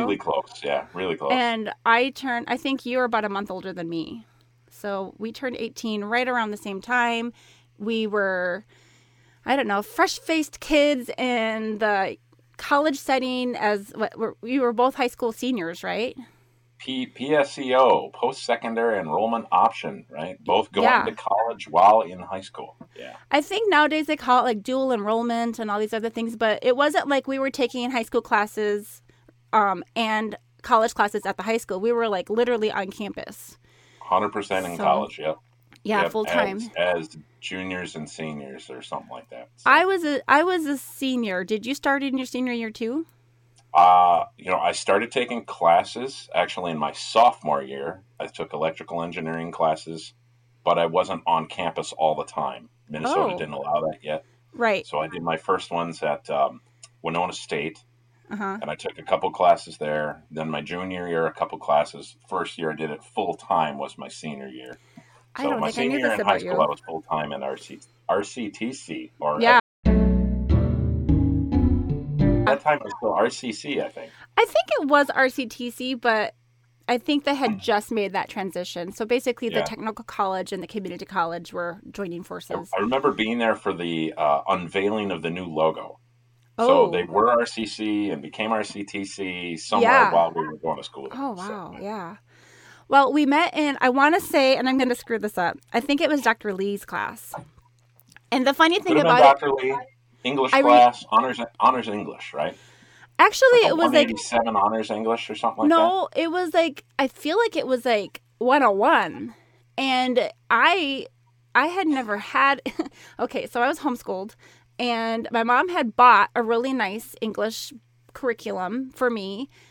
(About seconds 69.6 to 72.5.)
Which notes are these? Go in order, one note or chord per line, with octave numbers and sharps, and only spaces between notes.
B1 F#3 G#3 A3
D#2 A2 C3 G3
D#2 G#2 D#3 C#4
D1 F2 B3 C#4
D3
G1 A#2 G3 D4